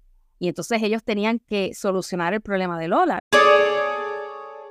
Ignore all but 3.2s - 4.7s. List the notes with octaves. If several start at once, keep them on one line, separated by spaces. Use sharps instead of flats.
G#4 A4 C#5 D5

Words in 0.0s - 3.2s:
Y entonces ellos tenían que solucionar el problema de Lola.